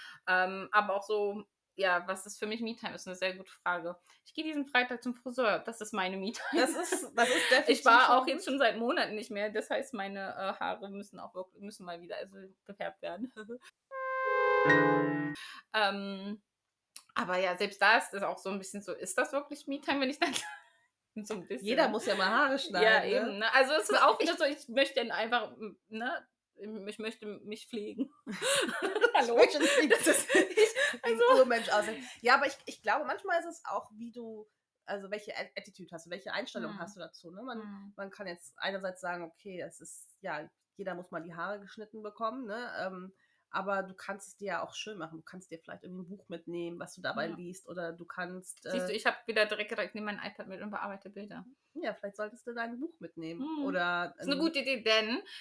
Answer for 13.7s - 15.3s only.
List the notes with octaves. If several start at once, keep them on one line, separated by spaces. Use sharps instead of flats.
C5
G#4 A4 B4
D3 E3 A#6